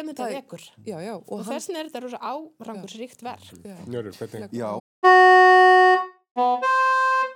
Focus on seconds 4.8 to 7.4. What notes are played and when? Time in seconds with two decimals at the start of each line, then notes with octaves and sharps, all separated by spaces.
5.04 F#4
6.37 B3
6.62 C5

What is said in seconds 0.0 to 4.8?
þetta Það vekur. Já, já, og, Og hann þess vegna er þetta rosa árangursríkt verk. já, Já,